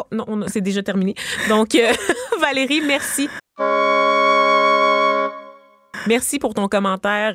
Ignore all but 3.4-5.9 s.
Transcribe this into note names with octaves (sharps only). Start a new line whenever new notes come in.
G#3 C#4 C#6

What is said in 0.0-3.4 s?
Oh, non, c'est déjà terminé. Donc, euh, Valérie, merci.